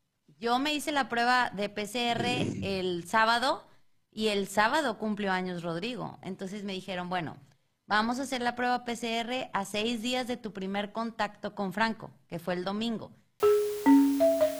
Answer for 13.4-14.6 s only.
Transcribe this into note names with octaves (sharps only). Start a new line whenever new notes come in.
G#4
C#4
E5
D#5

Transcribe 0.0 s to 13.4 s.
yo me hice la prueba de PCR el sábado y el sábado cumplió años Rodrigo. Entonces me dijeron, bueno, vamos a hacer la prueba PCR a seis días de tu primer contacto con Franco, que fue el domingo.